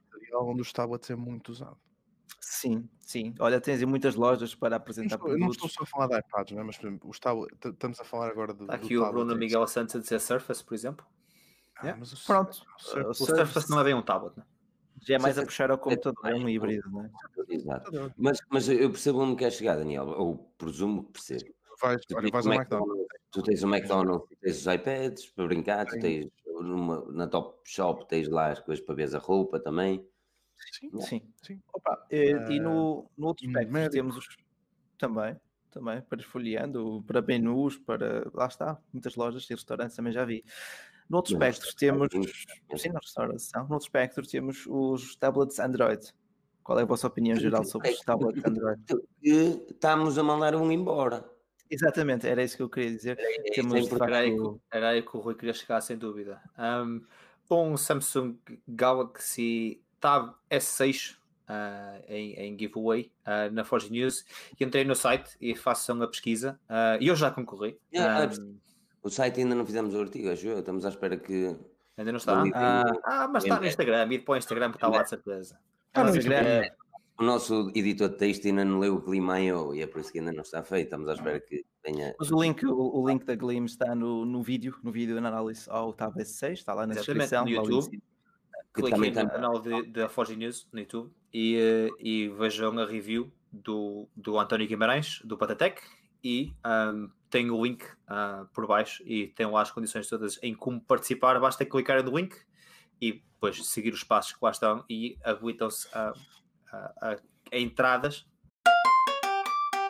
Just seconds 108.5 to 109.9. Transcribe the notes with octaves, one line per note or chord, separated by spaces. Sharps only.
F5
C6
C#5
G4
D6
G4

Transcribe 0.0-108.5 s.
empresarial onde os tablets é muito usado. Sim, sim. Olha, tens muitas lojas para apresentar eu produtos. Não estou só a falar de iPads, não é? mas por exemplo, os tablet, estamos a falar agora de. Aqui o Bruno Miguel Santos a dizer Surface, por exemplo. Ah, yeah. o, Pronto, o, o Surface, Surface, não é bem um tablet, não é? Já é mais a puxar ao computador, é um híbrido, não é? Exato. Mas, mas eu percebo onde quer chegar, Daniel, ou presumo que percebo. Vais, olha, vais ao McDonald's. Tu tens o McDonald's, tens os iPads para brincar, tu tens numa, na Top Shop, tens lá as coisas para ver a roupa também. Sim, sim. sim. Opa, e, uh, e no, no outro espectro temos os também, também, para esfolheando, para menus, para lá está, muitas lojas e restaurantes também já vi. No outro espectro temos, sim, na restauração, no outro espectro temos os tablets Android. Qual é a vossa opinião geral sobre os tablets Android? Estamos a mandar um embora. Exatamente, era isso que eu queria dizer. É, Temos, é, facto... era, aí que, era aí que o Rui queria chegar, sem dúvida. Um, um Samsung Galaxy Tab S6 uh, em, em, giveaway uh, na Forge News. Entrei no site e façam a pesquisa. Uh, e eu já concorri. Yeah, um, o site ainda não fizemos o artigo, acho eu. Estamos à espera que. Ainda não está? Ah, ah, mas está no Instagram. E depois o Instagram está lá de certeza. Está no Instagram. O nosso editor de texto ainda não leu o Glimio e é por isso que ainda não está feito. Estamos à espera que tenha. Mas o link, o, o link da Glim está no, no vídeo, no vídeo de análise ao Tab S6, está lá na descrição. No YouTube. Cliquem no canal da Forge News no YouTube e, eh, e vejam a review do, do António Guimarães, do Patatec, e um, tem o link uh, por baixo e tem lá as condições todas em como participar. Basta clicar no link e depois seguir os passos que lá estão e habilitam-se a a, a, entradas